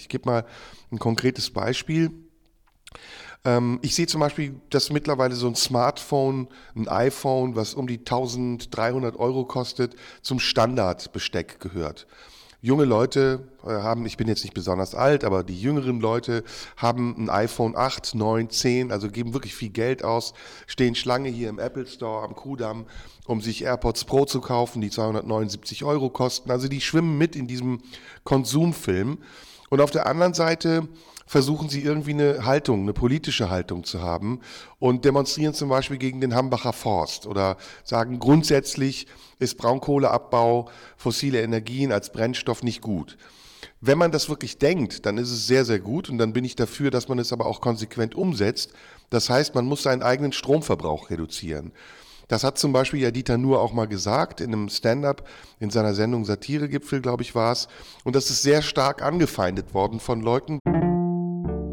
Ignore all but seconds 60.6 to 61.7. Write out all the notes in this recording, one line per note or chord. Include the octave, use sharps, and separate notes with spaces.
D2 D3 F3
E3
F3
D2 D3